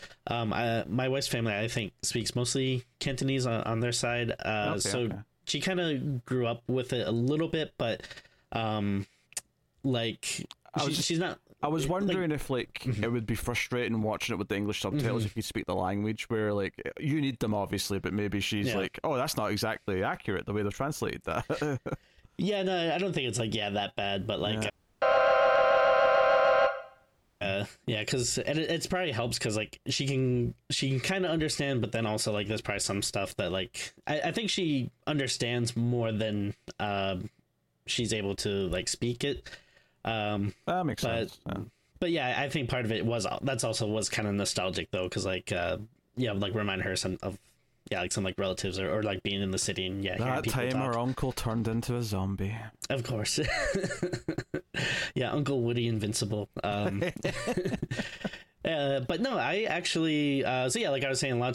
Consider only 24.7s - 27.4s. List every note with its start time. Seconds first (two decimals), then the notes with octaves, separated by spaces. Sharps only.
25.02 C5 C#5 D#5 E5 G5 F6